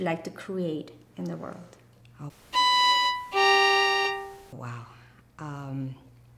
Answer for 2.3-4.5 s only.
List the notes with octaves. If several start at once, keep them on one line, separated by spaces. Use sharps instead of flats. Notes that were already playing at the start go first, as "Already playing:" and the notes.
B5
G4 A#5